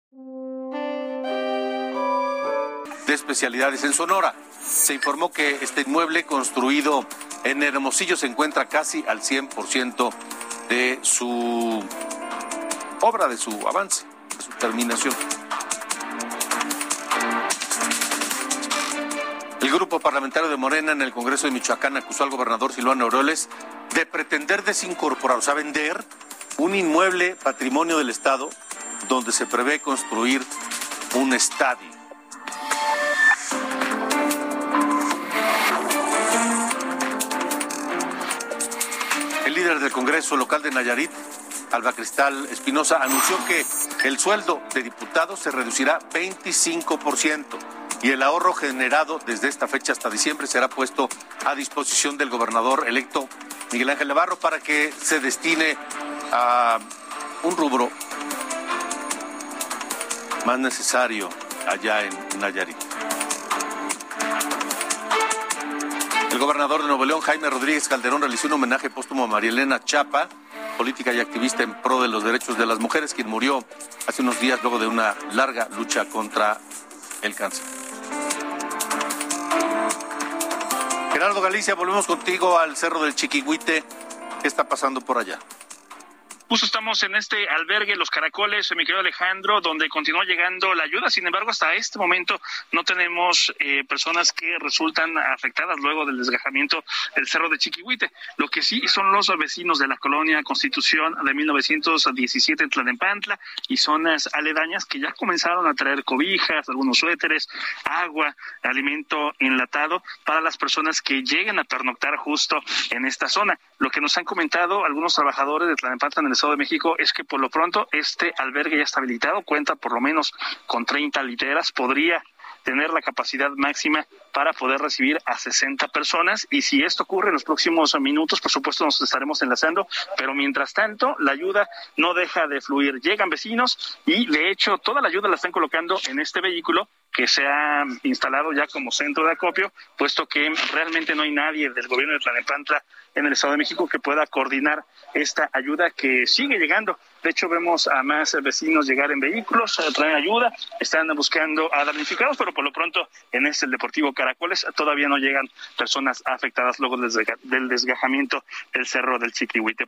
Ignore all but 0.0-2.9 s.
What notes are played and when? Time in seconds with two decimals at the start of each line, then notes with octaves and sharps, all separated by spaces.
0.15 C4
0.72 D4
1.25 G4 D#5 G5
1.94 C#5 B5 D6
2.42 D4 A4 B4